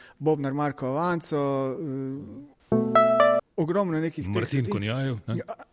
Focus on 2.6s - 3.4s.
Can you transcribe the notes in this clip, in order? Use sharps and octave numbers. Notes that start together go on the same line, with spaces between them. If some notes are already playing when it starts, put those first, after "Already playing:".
B2 A3
E5
D5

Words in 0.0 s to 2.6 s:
Bobnar Marko Avanco, uh,